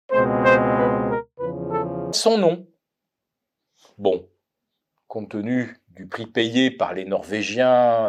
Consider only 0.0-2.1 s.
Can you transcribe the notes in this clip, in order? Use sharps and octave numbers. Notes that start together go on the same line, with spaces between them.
C#2 B2 G#3 C4 C5
C5
B4
A#4
E2 C#3 F3 B4
A4